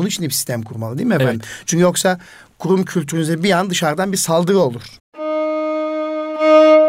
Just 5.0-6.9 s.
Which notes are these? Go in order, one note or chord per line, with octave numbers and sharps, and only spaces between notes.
D#4
D#4